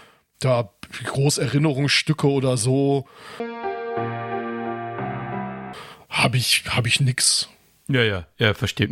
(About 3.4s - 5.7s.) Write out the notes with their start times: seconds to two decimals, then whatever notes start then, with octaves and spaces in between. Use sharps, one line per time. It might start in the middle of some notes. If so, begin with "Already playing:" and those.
Already playing: A#3
3.63 G4
3.97 A#2
4.31 G4
4.65 F4
4.98 C2
5.32 G3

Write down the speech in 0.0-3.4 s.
da Großerinnerungsstücke oder so